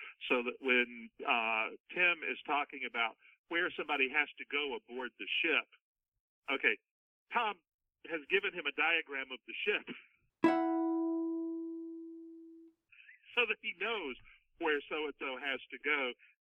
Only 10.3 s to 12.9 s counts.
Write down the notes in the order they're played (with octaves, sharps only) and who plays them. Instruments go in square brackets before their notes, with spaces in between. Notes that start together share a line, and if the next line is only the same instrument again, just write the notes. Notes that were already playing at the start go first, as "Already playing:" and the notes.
[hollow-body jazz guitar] E4 E5 F#5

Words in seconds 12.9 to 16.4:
so that he knows where so and so has to go.